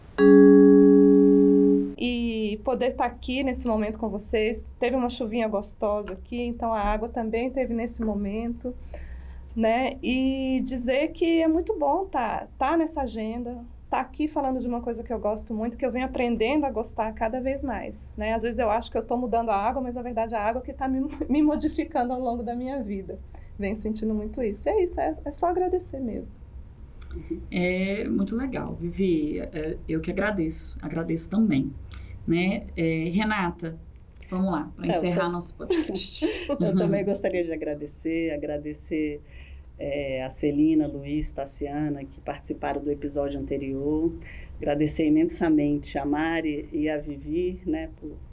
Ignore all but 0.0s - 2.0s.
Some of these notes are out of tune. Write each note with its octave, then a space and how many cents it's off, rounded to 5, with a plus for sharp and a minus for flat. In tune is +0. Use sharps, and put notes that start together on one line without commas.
G3 -15 C#4 +25 G#4 +0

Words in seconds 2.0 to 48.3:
E poder estar aqui nesse momento com vocês. Teve uma chuvinha gostosa aqui, então a água também teve nesse momento né? E dizer que é muito bom tá, tá nessa agenda, tá aqui falando de uma coisa que eu gosto muito, que eu venho aprendendo a gostar cada vez mais, né? Às vezes eu acho que eu estou mudando a água, mas na verdade a água que está me, me, modificando ao longo da minha vida. Venho sentindo muito isso. É isso, é, é só agradecer mesmo. É muito legal, Vivi. É, eu que agradeço, agradeço também. Né? É, Renata, vamos lá, para encerrar tô... nosso podcast. eu uhum. também gostaria de agradecer, agradecer é, a Celina, Luiz, Tassiana, que participaram do episódio anterior. Agradecer imensamente a Mari e a Vivi, né, por